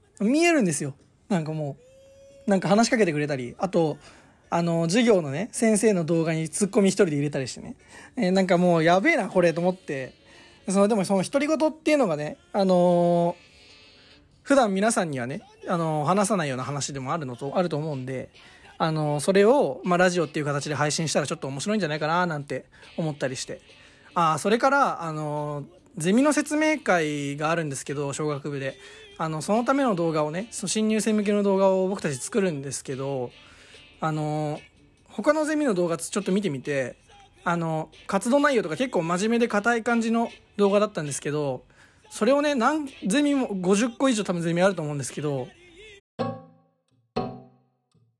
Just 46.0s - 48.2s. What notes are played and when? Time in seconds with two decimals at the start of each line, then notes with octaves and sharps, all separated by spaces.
46.19 A1 C4 C5 C#5
47.17 C3 G3 A3 B3